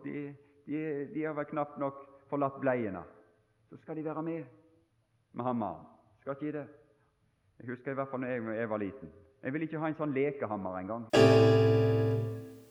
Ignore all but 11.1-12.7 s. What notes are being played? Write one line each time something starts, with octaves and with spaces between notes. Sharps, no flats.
C2 A2 C#4 G4